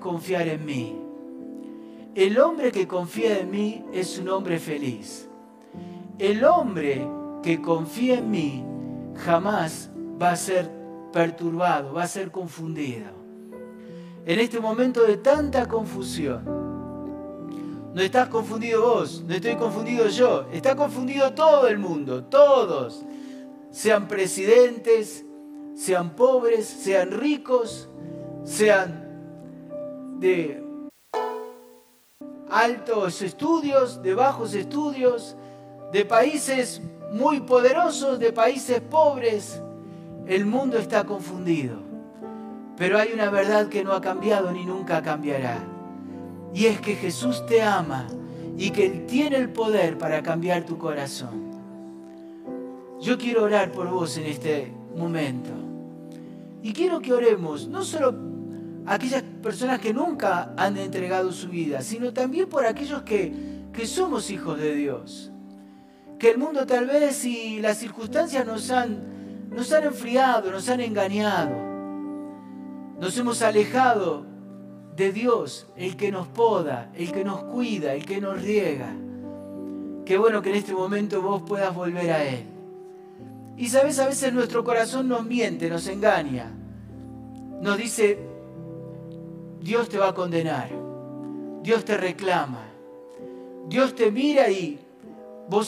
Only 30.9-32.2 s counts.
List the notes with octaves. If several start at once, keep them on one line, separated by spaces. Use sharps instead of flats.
B3 A4 B4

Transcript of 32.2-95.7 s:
altos estudios, de bajos estudios, de países muy poderosos, de países pobres, el mundo está confundido, pero hay una verdad que no ha cambiado ni nunca cambiará. Y es que Jesús te ama y que Él tiene el poder para cambiar tu corazón. Yo quiero orar por vos en este momento. Y quiero que oremos no solo a aquellas personas que nunca han entregado su vida, sino también por aquellos que, que somos hijos de Dios. Que el mundo tal vez y las circunstancias nos han nos han enfriado, nos han engañado. Nos hemos alejado de Dios, el que nos poda, el que nos cuida, el que nos riega. Qué bueno que en este momento vos puedas volver a Él. Y sabes, a veces nuestro corazón nos miente, nos engaña. Nos dice, Dios te va a condenar. Dios te reclama. Dios te mira y vos